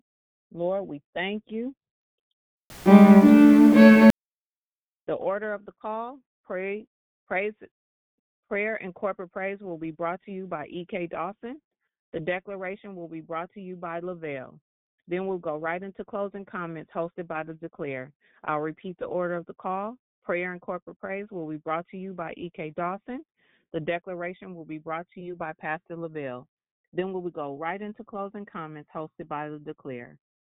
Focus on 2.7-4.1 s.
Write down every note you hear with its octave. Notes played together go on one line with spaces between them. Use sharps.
G3 G#3
A3 D4
A3 C#5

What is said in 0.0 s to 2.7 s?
Lord, we thank you.